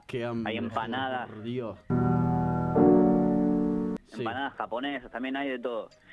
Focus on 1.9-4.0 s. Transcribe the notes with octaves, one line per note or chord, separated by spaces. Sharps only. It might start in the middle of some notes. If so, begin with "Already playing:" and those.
Already playing: E2 B2 G3
D3 F#3 A#3 D4